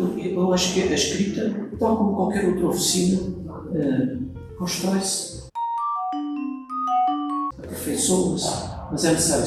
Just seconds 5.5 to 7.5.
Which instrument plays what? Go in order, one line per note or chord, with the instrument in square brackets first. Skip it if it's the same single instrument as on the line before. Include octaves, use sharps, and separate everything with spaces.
[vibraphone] A#5
D6
F#5
D4
C4
D#6
F#5
D4
C#6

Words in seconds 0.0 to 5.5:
eu acho que a escrita, tal como qualquer outra oficina, eh, constrói-se,